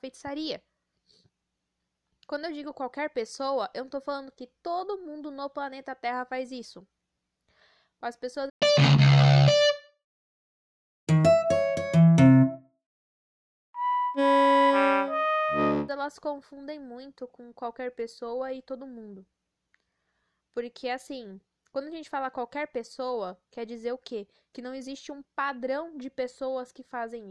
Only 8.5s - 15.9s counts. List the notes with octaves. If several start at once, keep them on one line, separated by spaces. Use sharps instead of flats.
D5
D2 C#3
C#2
D5
D#3
E5
C#5
C#5
E3
C3
B5
C#4 B5
G3
D#5
D2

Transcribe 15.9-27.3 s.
elas confundem muito com qualquer pessoa e todo mundo. Porque assim, quando a gente fala qualquer pessoa, quer dizer o quê? Que não existe um padrão de pessoas que fazem